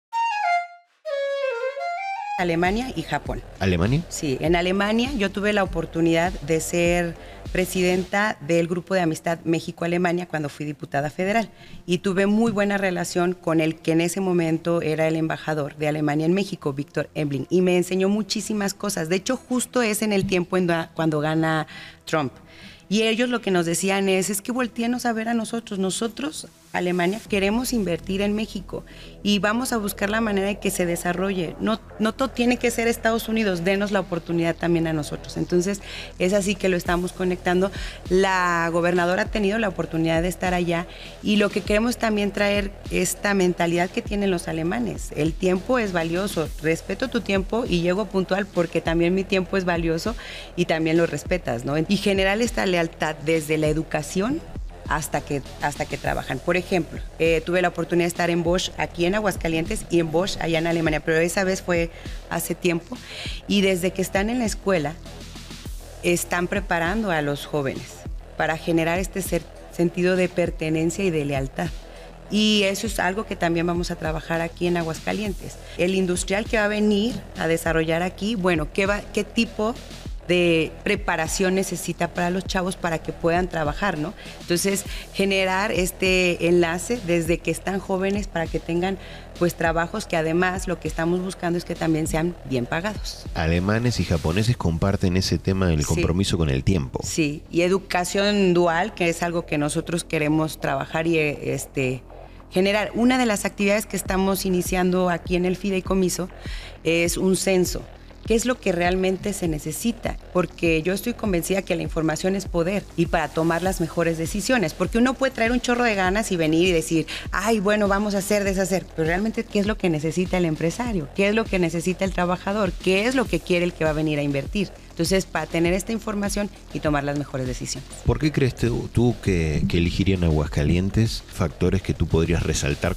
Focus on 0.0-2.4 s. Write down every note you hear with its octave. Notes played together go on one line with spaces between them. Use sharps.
A#5
G#5
F5
D#5
C#5
C5
A#4
C5
C#5
F5
G5
A#5
G#5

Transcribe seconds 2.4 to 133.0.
Alemania y Japón. ¿Alemania? Sí, en Alemania yo tuve la oportunidad de ser presidenta del Grupo de Amistad México-Alemania cuando fui diputada federal y tuve muy buena relación con el que en ese momento era el embajador de Alemania en México, Víctor Ebling, y me enseñó muchísimas cosas. De hecho, justo es en el tiempo cuando gana Trump. Y ellos lo que nos decían es, es que volteanos a ver a nosotros. Nosotros, Alemania, queremos invertir en México y vamos a buscar la manera de que se desarrolle. No, no todo tiene que ser Estados Unidos, denos la oportunidad también a nosotros. Entonces, es así que lo estamos conectando. La gobernadora ha tenido la oportunidad de estar allá y lo que queremos también traer esta mentalidad que tienen los alemanes. El tiempo es valioso, respeto tu tiempo y llego puntual porque también mi tiempo es valioso y también lo respetas, ¿no? Y general esta desde la educación hasta que, hasta que trabajan. Por ejemplo, eh, tuve la oportunidad de estar en Bosch aquí en Aguascalientes y en Bosch allá en Alemania, pero esa vez fue hace tiempo. Y desde que están en la escuela, están preparando a los jóvenes para generar este sentido de pertenencia y de lealtad. Y eso es algo que también vamos a trabajar aquí en Aguascalientes. El industrial que va a venir a desarrollar aquí, bueno, ¿qué, va, qué tipo de preparación necesita para los chavos para que puedan trabajar, ¿no? Entonces, generar este enlace desde que están jóvenes para que tengan pues trabajos que además lo que estamos buscando es que también sean bien pagados. Alemanes y japoneses comparten ese tema del compromiso con el tiempo. Sí, y educación dual, que es algo que nosotros queremos trabajar y este generar. Una de las actividades que estamos iniciando aquí en el fideicomiso es un censo qué es lo que realmente se necesita, porque yo estoy convencida que la información es poder y para tomar las mejores decisiones, porque uno puede traer un chorro de ganas y venir y decir, ay, bueno, vamos a hacer, deshacer, pero realmente qué es lo que necesita el empresario, qué es lo que necesita el trabajador, qué es lo que quiere el que va a venir a invertir. Entonces, para tener esta información y tomar las mejores decisiones. ¿Por qué crees tú, que, que, elegirían Aguascalientes factores que tú podrías resaltar